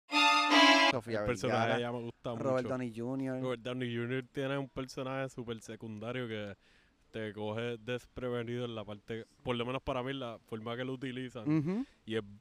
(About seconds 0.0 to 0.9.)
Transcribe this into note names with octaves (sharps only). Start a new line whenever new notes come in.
D4 F5 A5 D#6
C#4 D4 E4 F5 G#5 C6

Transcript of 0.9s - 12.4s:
Sofía el personaje Vergara, ya me gusta Robert mucho. Downey Jr. Robert Downey Jr. tiene un personaje súper secundario que te coge desprevenido en la parte, por lo menos para mí, la forma que lo utilizan. Ujú. Y es,